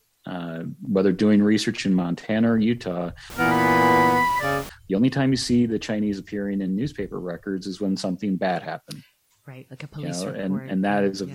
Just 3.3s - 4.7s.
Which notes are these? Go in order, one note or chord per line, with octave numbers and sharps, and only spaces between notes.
A#2 E3 B3 A#4
B5
C#3 D5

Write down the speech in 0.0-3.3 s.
Uh, whether doing research in Montana or Utah,